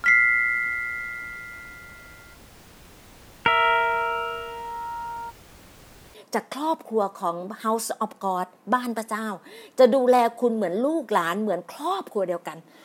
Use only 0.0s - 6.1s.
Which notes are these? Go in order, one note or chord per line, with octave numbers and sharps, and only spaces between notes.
F6 B6 C7
A#4 E5